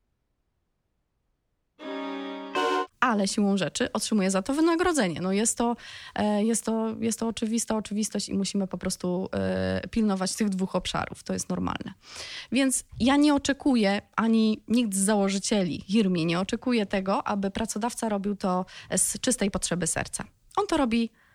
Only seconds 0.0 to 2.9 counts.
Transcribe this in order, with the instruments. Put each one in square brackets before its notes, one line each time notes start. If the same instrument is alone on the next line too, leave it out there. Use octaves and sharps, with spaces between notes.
[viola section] G3 C#4 D#4
[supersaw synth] D4 F#4 A#4 [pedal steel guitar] C5 F#5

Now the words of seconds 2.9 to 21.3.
Ale siłą rzeczy otrzymuje za to wynagrodzenie. No jest to, e, jest to, jest to oczywista oczywistość i musimy po prostu e, pilnować tych dwóch obszarów. To jest normalne. Więc ja nie oczekuję, ani nikt z założycieli Hirmi nie oczekuje tego, aby pracodawca robił to z czystej potrzeby serca. On to robi